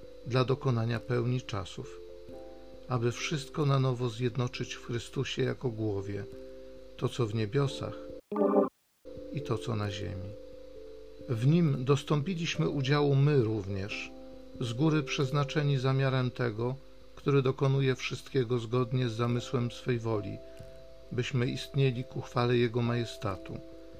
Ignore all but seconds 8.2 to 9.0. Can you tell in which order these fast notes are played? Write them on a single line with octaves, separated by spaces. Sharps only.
G#3 D4 G3 C4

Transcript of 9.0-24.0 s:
i to co na ziemi. W nim dostąpiliśmy udziału my również, z góry przeznaczeni zamiarem tego, który dokonuje wszystkiego zgodnie z zamysłem swej woli, byśmy istnieli ku chwale Jego majestatu